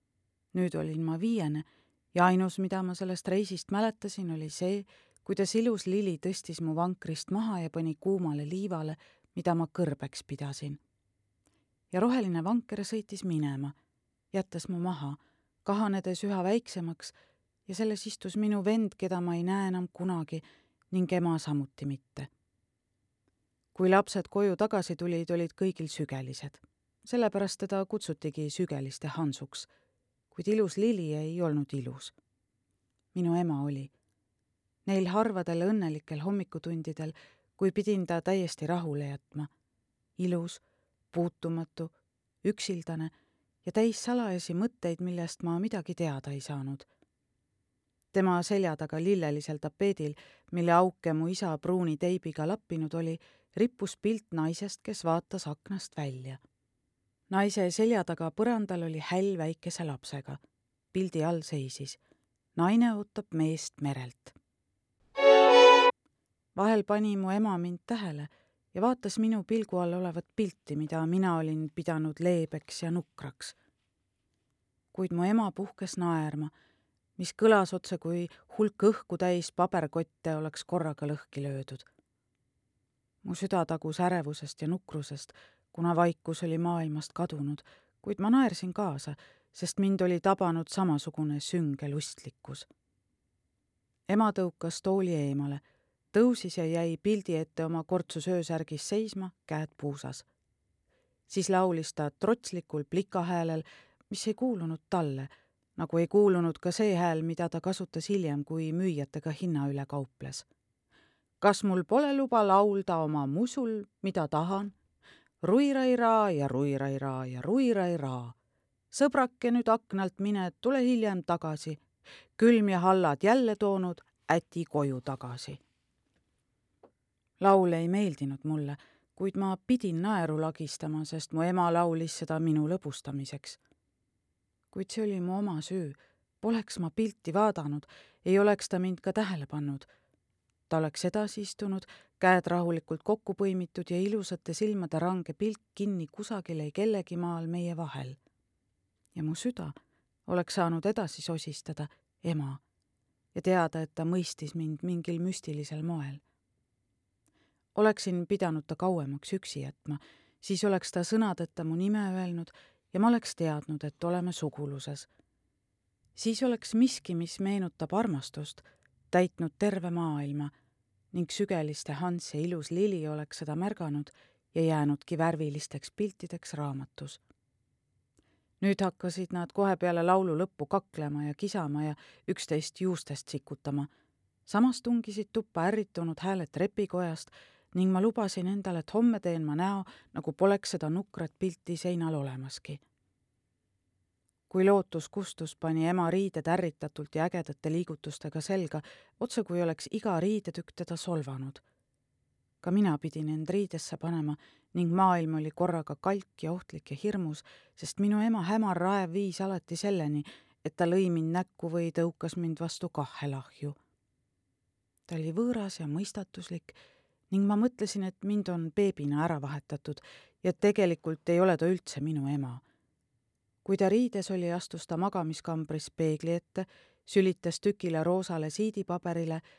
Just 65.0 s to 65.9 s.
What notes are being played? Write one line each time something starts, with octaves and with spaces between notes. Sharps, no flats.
C#4 F#4 A4 C#5
B4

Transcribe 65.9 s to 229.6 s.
vahel pani mu ema mind tähele ja vaatas minu pilgu all olevat pilti, mida mina olin pidanud leebeks ja nukraks. kuid mu ema puhkes naerma, mis kõlas otse kui hulk õhku täis paberkotte oleks korraga lõhki löödud mu süda tagus ärevusest ja nukrusest, kuna vaikus oli maailmast kadunud, kuid ma naersin kaasa, sest mind oli tabanud samasugune sünge lustlikkus. ema tõukas tooli eemale, tõusis ja jäi pildi ette oma kortsus öösärgis seisma, käed puusas. siis laulis ta trotslikul plikahäälel, mis ei kuulunud talle, nagu ei kuulunud ka see hääl, mida ta kasutas hiljem, kui müüjatega hinna üle kauples kas mul pole luba laulda oma musul, mida tahan? ruirairaa ja ruirairaa ja ruirairaa. sõbrake nüüd aknalt mine, tule hiljem tagasi. külm ja hallad jälle toonud äti koju tagasi. laul ei meeldinud mulle, kuid ma pidin naeru lagistama, sest mu ema laulis seda minu lõbustamiseks. kuid see oli mu oma süü. Poleks ma pilti vaadanud, ei oleks ta mind ka tähele pannud ta oleks edasi istunud, käed rahulikult kokku põimitud ja ilusate silmade range pilk kinni kusagil ei kellegi maal meie vahel. ja mu süda oleks saanud edasi sosistada ema ja teada, et ta mõistis mind mingil müstilisel moel. oleksin pidanud ta kauemaks üksi jätma, siis oleks ta sõnadeta mu nime öelnud ja ma oleks teadnud, et oleme suguluses. siis oleks miski, mis meenutab armastust, täitnud terve maailma ning sügeliste Hans ja ilus lili oleks seda märganud ja jäänudki värvilisteks piltideks raamatus. nüüd hakkasid nad kohe peale laulu lõppu kaklema ja kisama ja üksteist juustest sikutama. samas tungisid tuppa ärritunud hääled trepikojast ning ma lubasin endale, et homme teen ma näo, nagu poleks seda nukrat pilti seinal olemaski. Kui lootus kustus, pani ema riided ärritatult ja ägedate liigutustega selga, otse kui oleks iga riidetükk teda solvanud. ka mina pidin end riidesse panema ning maailm oli korraga kalk ja ohtlik ja hirmus, sest minu ema hämar raev viis alati selleni, et ta lõi mind näkku või tõukas mind vastu kahhelahju. ta oli võõras ja mõistatuslik ning ma mõtlesin, et mind on beebina ära vahetatud ja tegelikult ei ole ta üldse minu ema. Kui ta riides oli, astus ta magamiskambris peegli ette, sülitas tükile roosale siidipaberile